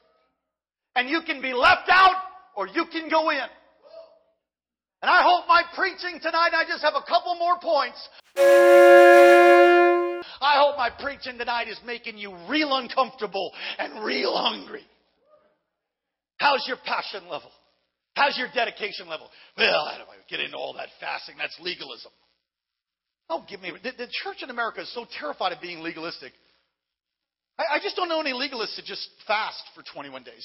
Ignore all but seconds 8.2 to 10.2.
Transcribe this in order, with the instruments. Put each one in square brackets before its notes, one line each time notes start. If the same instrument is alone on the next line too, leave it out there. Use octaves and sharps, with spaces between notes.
[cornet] F4 [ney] C#5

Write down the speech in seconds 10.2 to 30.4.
I hope my preaching tonight is making you real uncomfortable and real hungry. How's your passion level? How's your dedication level? Well, I don't want to get into all that fasting. That's legalism. Oh, give me. The, the church in America is so terrified of being legalistic. I, I just don't know any legalists that just fast for 21 days.